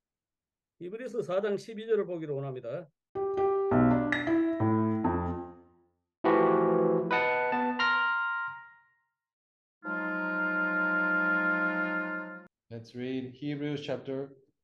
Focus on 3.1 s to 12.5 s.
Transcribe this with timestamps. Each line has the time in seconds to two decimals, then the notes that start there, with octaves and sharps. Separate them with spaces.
3.15 G4
3.37 G4
3.71 B1
3.91 D4
4.12 A#6
4.27 E4
4.60 A2
5.04 F2
6.24 E3 F3 A3 F#4 G4 B4
7.11 B4 D#5 F#5 A5
7.52 B3 A5
7.79 A#5 C6 F6 A#6
9.84 F3 F#3 G#3 D#4 F4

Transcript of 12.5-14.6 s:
Let's read Hebrews chapter